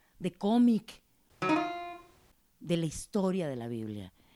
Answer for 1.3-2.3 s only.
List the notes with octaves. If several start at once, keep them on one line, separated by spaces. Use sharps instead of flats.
F#3
D#4
F4